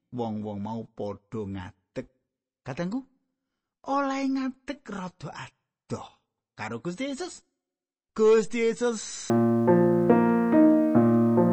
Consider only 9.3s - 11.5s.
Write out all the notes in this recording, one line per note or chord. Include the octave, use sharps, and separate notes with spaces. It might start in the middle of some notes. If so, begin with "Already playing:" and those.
Already playing: A#2
F3
A#3
D#4
A#2
F3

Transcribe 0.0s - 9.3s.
wong-wong mau padha ngadeg katengku oleh ngadeg rada adoh karo Gusti Yesus Gusti Yesus